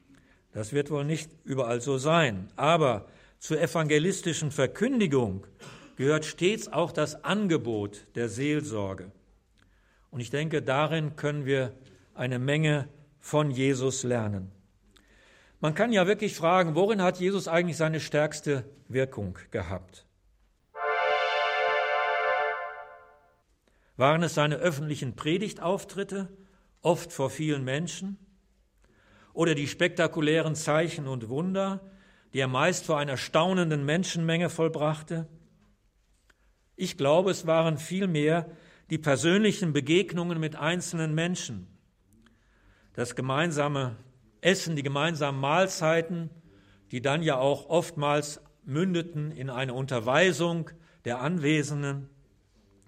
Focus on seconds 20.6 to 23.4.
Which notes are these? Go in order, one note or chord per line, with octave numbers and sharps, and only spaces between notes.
A4 C5 D5 F5 F#5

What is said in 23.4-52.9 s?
Waren es seine öffentlichen Predigtauftritte? oft vor vielen Menschen, oder die spektakulären Zeichen und Wunder, die er meist vor einer staunenden Menschenmenge vollbrachte. Ich glaube, es waren vielmehr die persönlichen Begegnungen mit einzelnen Menschen, das gemeinsame Essen, die gemeinsamen Mahlzeiten, die dann ja auch oftmals mündeten in eine Unterweisung der Anwesenden.